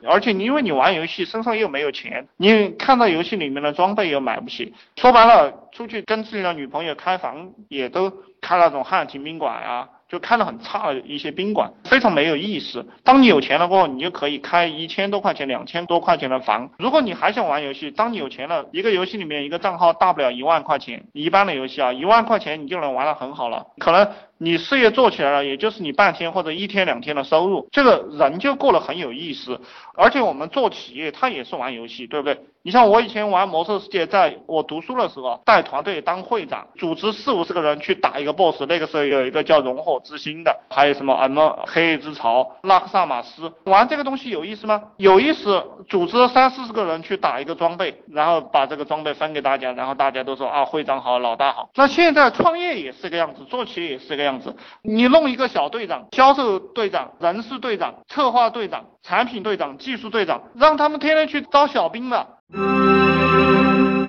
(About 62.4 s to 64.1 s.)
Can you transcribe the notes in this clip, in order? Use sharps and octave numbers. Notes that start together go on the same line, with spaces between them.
E2 G3 C4 E6